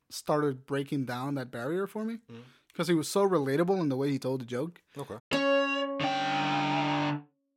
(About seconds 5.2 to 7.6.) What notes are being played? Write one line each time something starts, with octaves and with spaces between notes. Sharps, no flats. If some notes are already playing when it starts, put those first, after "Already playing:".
C#4 C#5
D3 G5